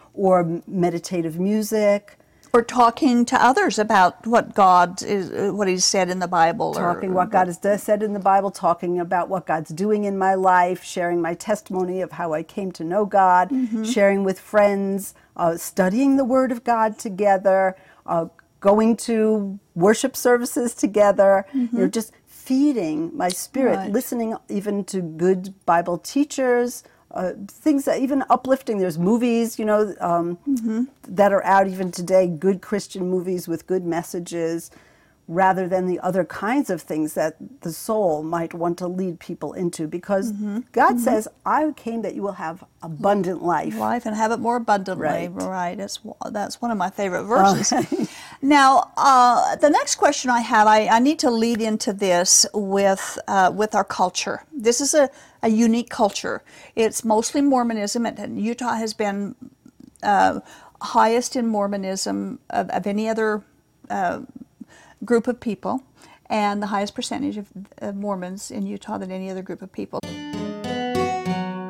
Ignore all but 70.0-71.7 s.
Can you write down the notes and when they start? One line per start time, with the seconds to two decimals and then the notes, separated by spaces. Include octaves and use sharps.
70.03 D4
70.33 G#3
70.64 B3
70.95 F#4
71.25 F#3